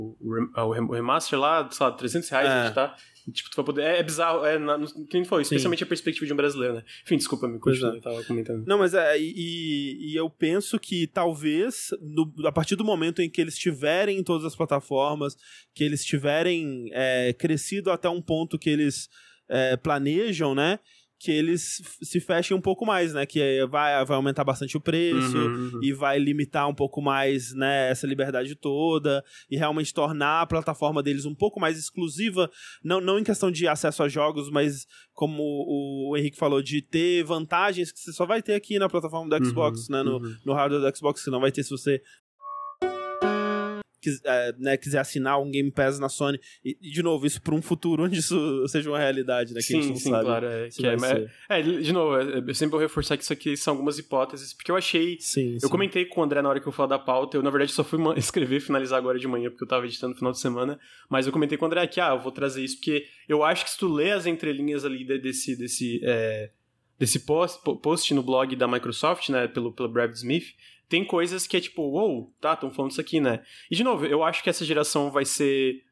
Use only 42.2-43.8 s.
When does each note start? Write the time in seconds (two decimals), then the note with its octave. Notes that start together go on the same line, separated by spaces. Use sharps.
42.41 D5 C#6
42.82 F#4 D5
43.22 G#3 F#4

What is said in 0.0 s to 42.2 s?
o, o rem- o remaster lá, sei lá, 300 reais, É. a gente tá? Tipo, tu vai poder. É, é bizarro, é, na, no, quem falou, Sim. especialmente a perspectiva de um brasileiro, né? Enfim, desculpa, me continua, é. eu tava comentando. Não, mas é, e, e eu penso que talvez, no- a partir do momento em que eles estiverem em todas as plataformas, que eles tiverem é, crescido até um ponto que eles é, planejam, né? Que eles se fechem um pouco mais, né? Que vai, vai aumentar bastante o preço Uhum, uhum. e vai limitar um pouco mais, né, essa liberdade toda e realmente tornar a plataforma deles um pouco mais exclusiva, não, não em questão de acesso a jogos, mas como o Henrique falou, de ter vantagens que você só vai ter aqui na plataforma do Xbox, né, no, uhum. no hardware do Xbox, que não vai ter se você